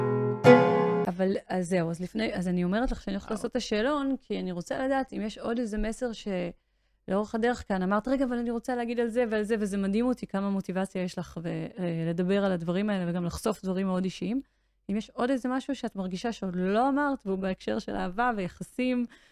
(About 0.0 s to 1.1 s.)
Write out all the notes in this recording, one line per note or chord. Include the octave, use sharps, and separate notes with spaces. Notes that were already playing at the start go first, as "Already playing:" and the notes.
Already playing: B2 G#3
C#3 F3 G#3 B3 B4